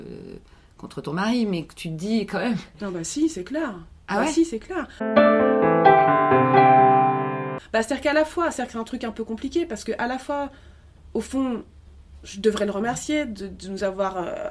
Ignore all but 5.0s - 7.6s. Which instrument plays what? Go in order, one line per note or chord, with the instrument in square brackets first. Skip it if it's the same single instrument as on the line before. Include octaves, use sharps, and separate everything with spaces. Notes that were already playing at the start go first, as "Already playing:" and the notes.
Already playing: [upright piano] A3 C4
[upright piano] A3 [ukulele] D4 A4 D5
[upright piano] C4
E3
[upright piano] D3 [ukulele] G4 E5 G5
[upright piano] D3
C3
[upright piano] D3 [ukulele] G4 E5 G5
[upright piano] G3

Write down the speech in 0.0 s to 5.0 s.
contre ton mari, mais que tu te dis quand même... Non, bah si, c'est clair. Ah bah ouais si, c'est clair.